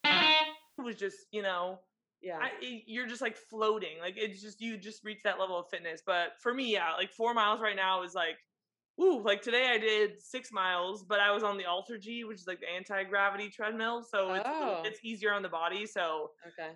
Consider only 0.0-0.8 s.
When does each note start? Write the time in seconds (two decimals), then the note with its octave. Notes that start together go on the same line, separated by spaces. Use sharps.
0.05 D4
0.11 F#3
0.16 F4
0.22 D#4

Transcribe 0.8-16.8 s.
was just, you know, yeah. I, it, you're just like floating. Like it's just you just reach that level of fitness. But for me, yeah, like 4 miles right now is like ooh, like today I did six miles, but I was on the AlterG, which is like the anti gravity treadmill, so it's oh. it's easier on the body. So okay,